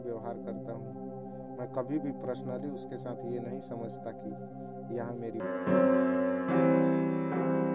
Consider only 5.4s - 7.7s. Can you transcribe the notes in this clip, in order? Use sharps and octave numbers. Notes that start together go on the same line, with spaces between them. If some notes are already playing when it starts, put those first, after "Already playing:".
Already playing: F#2 F#3 C4
F#2 F#3 C4
E3 G3 C4 F#4
E3 G3 C4 F#4